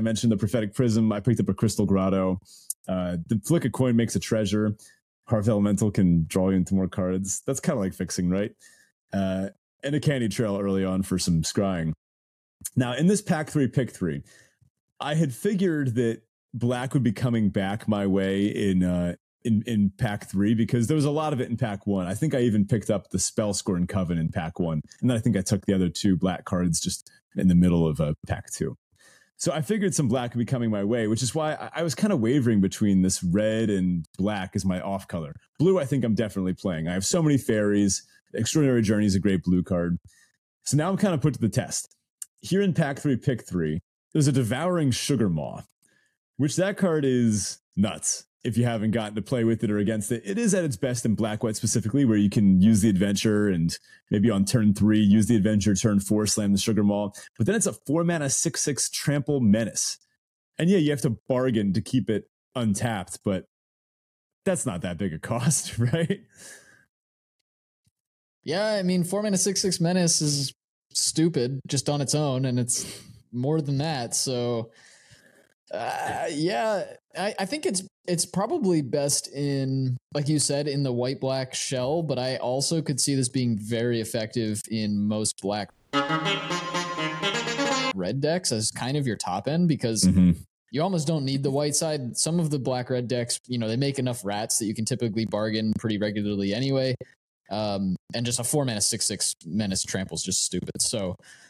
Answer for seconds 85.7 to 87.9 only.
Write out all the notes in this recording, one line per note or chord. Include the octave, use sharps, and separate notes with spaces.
C#3
D#3
G3
F3
F3
D#3
G3
A#3
A#3
C#4
A#3
C4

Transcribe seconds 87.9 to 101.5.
red decks as kind of your top end because mm-hmm. you almost don't need the white side. Some of the black red decks, you know, they make enough rats that you can typically bargain pretty regularly anyway. Um, and just a four mana six six menace tramples just stupid. So